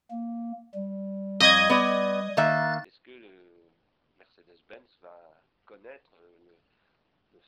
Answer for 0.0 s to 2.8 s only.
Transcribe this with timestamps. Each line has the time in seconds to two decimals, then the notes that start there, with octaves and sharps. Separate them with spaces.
0.11 A#3
0.74 G3
1.40 F2 D#5 D#6 G#6
1.70 B3 D5
2.37 D#3 A#3 E5 F#6 A6